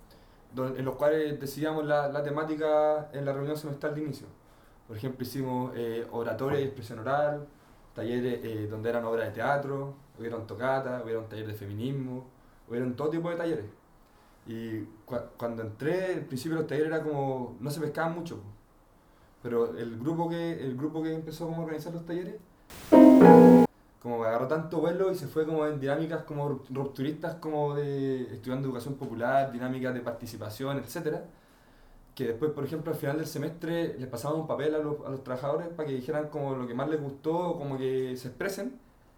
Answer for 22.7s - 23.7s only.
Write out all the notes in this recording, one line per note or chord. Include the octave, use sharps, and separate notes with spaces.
C4 D#4 E4
A#1 B3 A#4 G#5